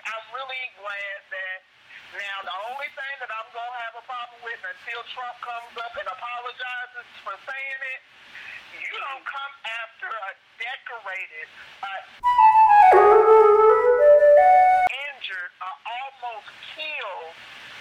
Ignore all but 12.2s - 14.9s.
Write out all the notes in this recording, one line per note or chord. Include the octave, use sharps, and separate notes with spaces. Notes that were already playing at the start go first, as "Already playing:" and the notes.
B5
A5
A5
G#5
F#5
F#4
G#4
A4
A4
G#4
A4
B4
D5
D5
F#5